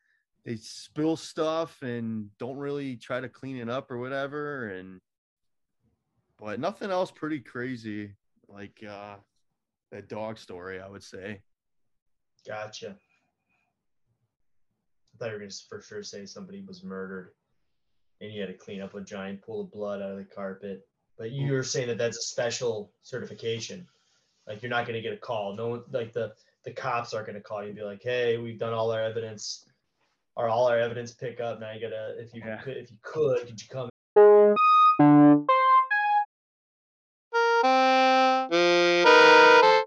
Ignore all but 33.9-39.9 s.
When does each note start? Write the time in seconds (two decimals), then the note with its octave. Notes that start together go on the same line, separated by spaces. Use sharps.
34.16 G#3
34.56 D#6
34.99 D3
35.49 C5
35.91 G#5
37.34 A#4
37.63 C4
38.51 F3
39.06 D#4 A#4 B4
39.63 A4 C5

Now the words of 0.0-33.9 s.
they spill stuff and don't really try to clean it up or whatever. And but nothing else pretty crazy like uh that dog story, I would say. Gotcha. I thought you were gonna for sure say somebody was murdered and you had to clean up a giant pool of blood out of the carpet. But you were saying that that's a special certification. Like you're not gonna get a call. No one like the the cops aren't gonna call you and be like, hey, we've done all our evidence or all our evidence pick up. Now you gotta if you yeah. could if you could, could you come